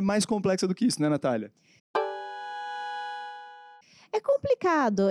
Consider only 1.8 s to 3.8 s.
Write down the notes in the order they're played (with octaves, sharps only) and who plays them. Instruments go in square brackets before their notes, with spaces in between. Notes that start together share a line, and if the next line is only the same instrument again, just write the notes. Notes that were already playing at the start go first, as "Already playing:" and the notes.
[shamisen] G4 A4 D5 [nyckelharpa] B4 G#5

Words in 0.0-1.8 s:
é mais complexa do que isso, né, Natália?